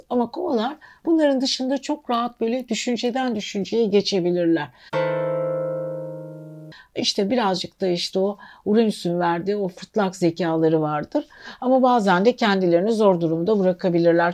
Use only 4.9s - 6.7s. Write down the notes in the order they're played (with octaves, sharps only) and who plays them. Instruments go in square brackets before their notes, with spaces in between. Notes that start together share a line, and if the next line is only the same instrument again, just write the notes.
[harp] D#3 E4 A4 B4 C5 C#6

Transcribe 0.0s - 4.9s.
Ama kovalar bunların dışında çok rahat böyle düşünceden düşünceye geçebilirler.